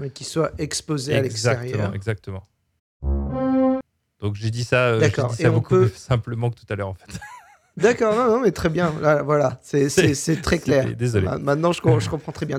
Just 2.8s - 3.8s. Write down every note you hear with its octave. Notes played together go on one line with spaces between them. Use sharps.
C#2
C4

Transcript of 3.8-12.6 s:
Donc j'ai dit ça, euh, dit ça beaucoup peut... plus simplement que tout à l'heure en fait. D'accord, non, non, mais très bien. Là, voilà, c'est très clair. Désolé. Maintenant, je, je, comprends très bien.